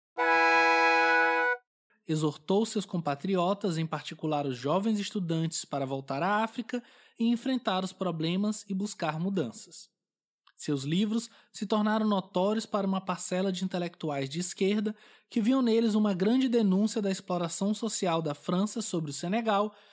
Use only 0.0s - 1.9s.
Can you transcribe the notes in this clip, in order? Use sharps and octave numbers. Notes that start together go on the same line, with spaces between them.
E4 B4 F#5 G#5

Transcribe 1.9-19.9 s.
exortou seus compatriotas, em particular os jovens estudantes, para voltar à África e enfrentar os problemas e buscar mudanças. Seus livros se tornaram notórios para uma parcela de intelectuais de esquerda que viam neles uma grande denúncia da exploração social da França sobre o Senegal